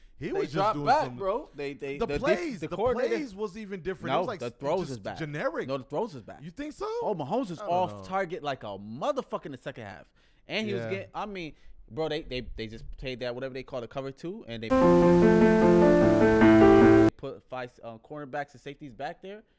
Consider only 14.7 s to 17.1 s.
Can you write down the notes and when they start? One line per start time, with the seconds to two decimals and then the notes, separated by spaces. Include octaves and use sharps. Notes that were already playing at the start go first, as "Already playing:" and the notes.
Already playing: C4
14.81 F3
15.02 F3
15.22 A3
15.41 A3
15.61 F3
15.82 D4
16.01 A2
16.21 A3
16.41 A2
16.61 G4
16.81 A2